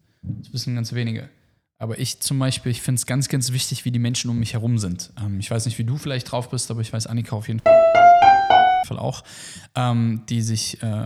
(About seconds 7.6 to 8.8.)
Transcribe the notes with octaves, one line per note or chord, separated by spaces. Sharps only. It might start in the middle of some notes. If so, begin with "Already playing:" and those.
E5
F5
G5
F#5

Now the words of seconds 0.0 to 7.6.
Das wissen ganz wenige. Aber ich zum Beispiel, ich finde es ganz, ganz wichtig, wie die Menschen um mich herum sind. Ähm, ich weiß nicht, wie du vielleicht drauf bist, aber ich weiß Annika auf jeden